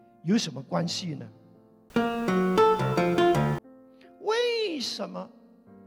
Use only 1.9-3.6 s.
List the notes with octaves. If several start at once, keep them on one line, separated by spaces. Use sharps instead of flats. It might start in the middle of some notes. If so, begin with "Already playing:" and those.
A#3
F#3
A4
C2
F3
F4
D2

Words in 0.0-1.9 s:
有什么关系呢？